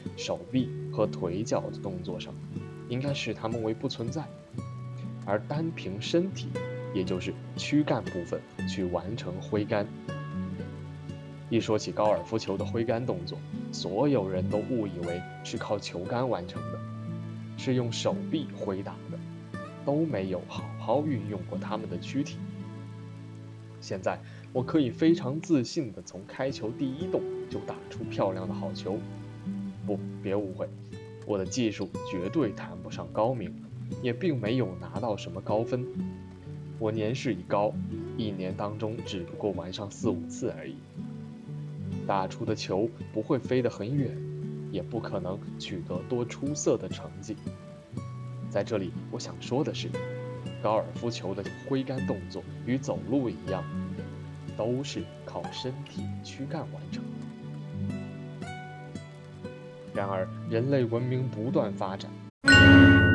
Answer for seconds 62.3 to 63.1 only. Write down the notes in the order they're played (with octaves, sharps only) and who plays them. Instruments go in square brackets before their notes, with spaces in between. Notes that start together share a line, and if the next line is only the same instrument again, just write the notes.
[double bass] G#1 F2 [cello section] C#4 [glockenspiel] F#6 A#6 F7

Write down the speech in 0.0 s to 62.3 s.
手臂和腿脚的动作上，应该视它们为不存在，而单凭身体，也就是躯干部分去完成挥杆。一说起高尔夫球的挥杆动作，所有人都误以为是靠球杆完成的，是用手臂挥打的。都没有好好运用过他们的躯体。现在我可以非常自信地从开球第一动就打出漂亮的好球。不，别误会，我的技术绝对谈不上高明，也并没有拿到什么高分。我年事已高，一年当中只不过玩上四五次而已。打出的球不会飞得很远，也不可能取得多出色的成绩。在这里，我想说的是。高尔夫球的挥杆动作与走路一样，都是靠身体躯干完成。然而，人类文明不断发展，